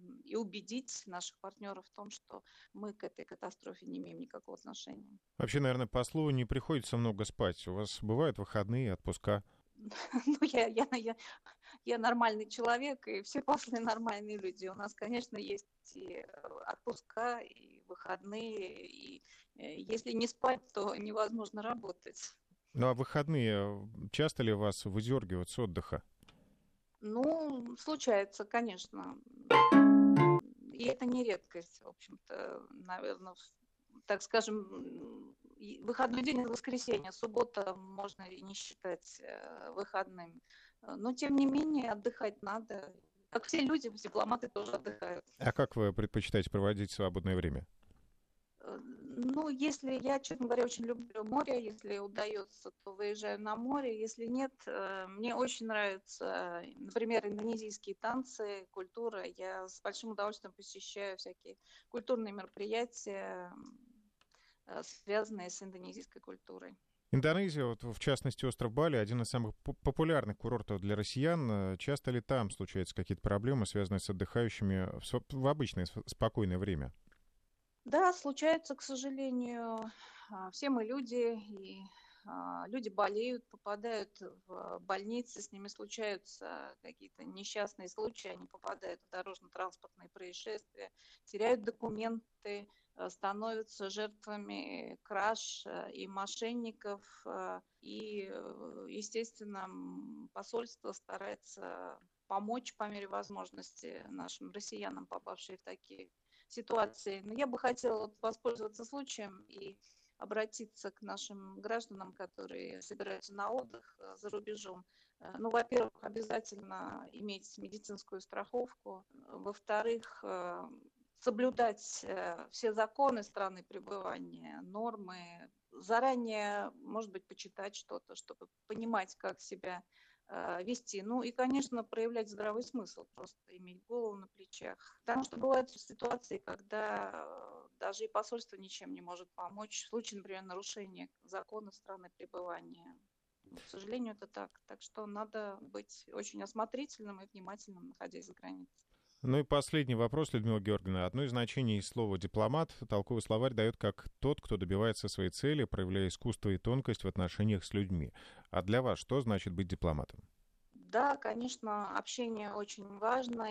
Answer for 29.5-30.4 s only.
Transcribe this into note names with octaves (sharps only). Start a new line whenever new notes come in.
A#4 A5 B5 C6
G#3 C#4 E4
D3 F4